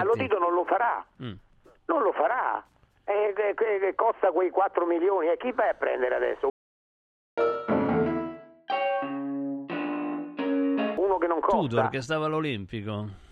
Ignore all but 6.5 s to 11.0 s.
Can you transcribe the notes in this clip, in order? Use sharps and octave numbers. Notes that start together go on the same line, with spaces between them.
A#4 D5 E6
F2 G#2 C#3 D4
E2 D3
E4
C#5 G5
C#3
F3 B3 D4
C#4 A#4
A3 G#4 D#5 F5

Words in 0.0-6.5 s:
Ma Lotito non lo farà, Mm. non lo farà. Eh, che- che- che costa quei 4 milioni e chi vai a prendere adesso?